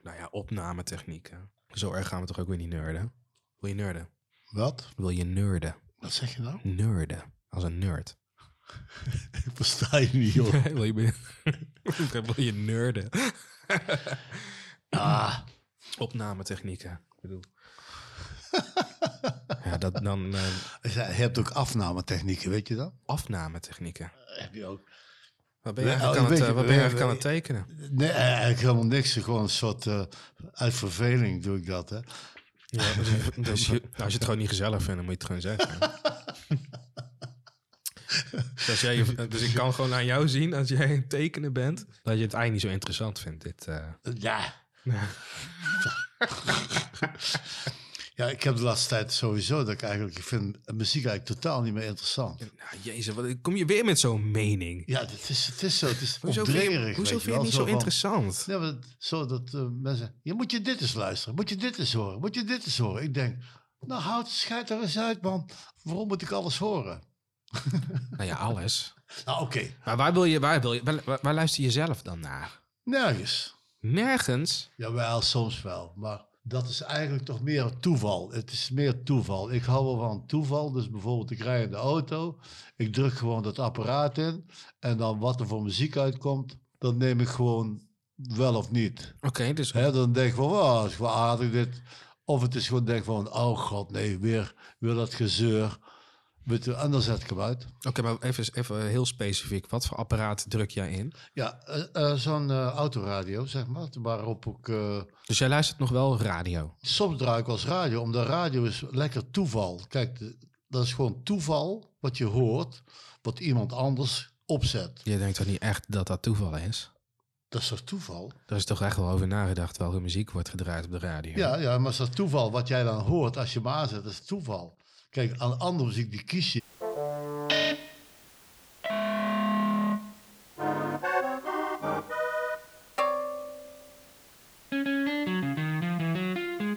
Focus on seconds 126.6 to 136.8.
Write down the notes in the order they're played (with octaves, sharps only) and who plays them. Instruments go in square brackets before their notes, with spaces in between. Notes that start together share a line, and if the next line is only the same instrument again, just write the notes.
[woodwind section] F3 A3
D3
[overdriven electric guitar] D4 D#5
[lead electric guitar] G#3 E5
[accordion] G#2 D3 B3 D#4 F4
F#4 C5 C#5 F#5 A5
C4 C#5
D#4 F#4 G4 C6
G2 D#3 G#3 C#4 D#4 D6
B4 D#5
[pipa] C4 C#5 D5
[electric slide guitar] C#4
C#4
D4
F#3
C#3
D#3
F3
E3
F#3
F4
G#3